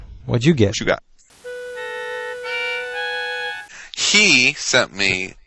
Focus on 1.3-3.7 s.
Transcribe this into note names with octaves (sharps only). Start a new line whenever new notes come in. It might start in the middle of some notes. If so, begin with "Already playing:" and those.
B4
A4 A#6
A#4 F#5 A5
G#5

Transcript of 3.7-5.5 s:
He sent me